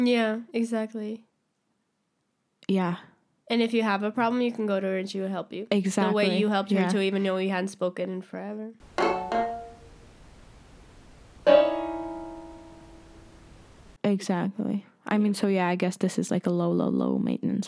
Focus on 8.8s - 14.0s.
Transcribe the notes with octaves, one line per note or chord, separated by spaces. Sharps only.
F#3 G4 A4
A#3
C#4 D#4 E4 C#5 D5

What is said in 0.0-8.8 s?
Yeah, exactly. yeah And if you have a problem, you can go to her and she will help you. Exactly. The way you helped yeah. her to even though you hadn't spoken in forever.